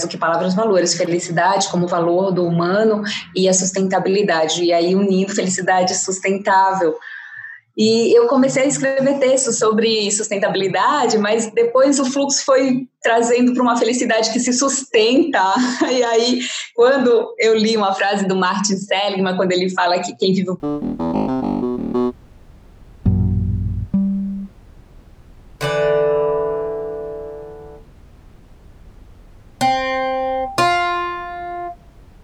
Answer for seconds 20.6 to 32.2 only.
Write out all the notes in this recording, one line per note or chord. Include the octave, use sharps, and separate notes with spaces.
D3
E1
E2
G#1
C3
G1
B2
D#1
B2
A1 F#2 A#2
G3
D3 E3 D5
C4
F4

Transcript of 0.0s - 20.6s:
do que palavras valores, felicidade como valor do humano e a sustentabilidade. E aí unindo felicidade sustentável, e eu comecei a escrever textos sobre sustentabilidade, mas depois o fluxo foi trazendo para uma felicidade que se sustenta. E aí, quando eu li uma frase do Martin Seligman, quando ele fala que quem vive o